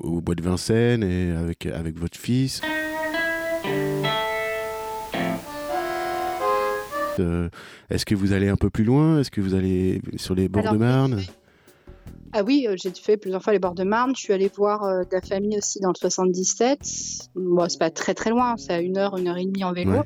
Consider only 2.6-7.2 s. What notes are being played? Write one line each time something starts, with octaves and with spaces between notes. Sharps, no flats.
D#4
E4
D3 G3
A4 E5
F2 A2
D4
E4 F4 F#5
G#4 C5
D#4 D5